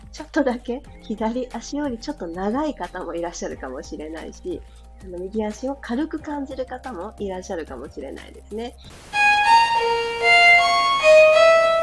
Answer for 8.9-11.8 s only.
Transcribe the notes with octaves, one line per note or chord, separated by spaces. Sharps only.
G#5
A#5
A#4
F5
C#6
D#5
E5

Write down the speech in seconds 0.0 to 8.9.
ちょっとだけ左足よりちょっと長い方もいらっしゃるかもしれないし、あの右足を軽く感じる方もいらっしゃるかもしれないですね。